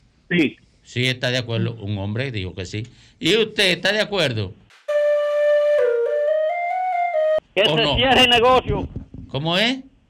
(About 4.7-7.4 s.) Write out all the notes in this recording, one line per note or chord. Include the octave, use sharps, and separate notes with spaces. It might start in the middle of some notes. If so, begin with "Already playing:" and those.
D5
B4
A#4
D5
D#5
F5
F#5
F5
D#5